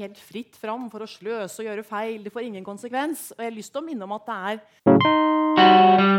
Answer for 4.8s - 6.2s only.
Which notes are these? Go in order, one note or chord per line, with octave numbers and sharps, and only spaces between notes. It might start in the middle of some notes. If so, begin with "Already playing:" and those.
A2 C#3 F#3
D#4 C6
G3 F#4
G3